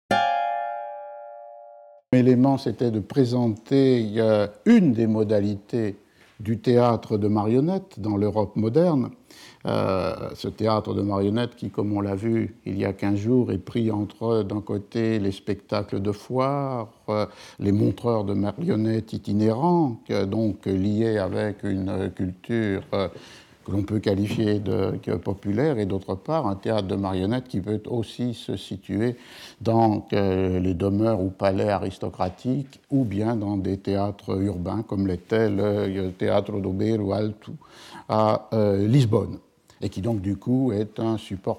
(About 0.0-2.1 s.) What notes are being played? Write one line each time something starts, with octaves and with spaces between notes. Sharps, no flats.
D5 F5 G5 G#5